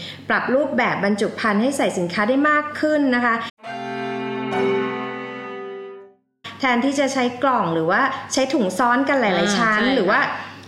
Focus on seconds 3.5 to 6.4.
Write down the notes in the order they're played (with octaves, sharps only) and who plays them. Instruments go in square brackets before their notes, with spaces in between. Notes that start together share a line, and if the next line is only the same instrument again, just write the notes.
[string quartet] C3 A3 [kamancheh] F5 G5
[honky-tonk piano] G3 F#5 [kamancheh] B3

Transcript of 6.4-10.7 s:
แทนที่จะใช้กล่องหรือว่าใช้ถุงซ้อนกันหลายอ่าๆชั้นใช่หรือว่าค่ะ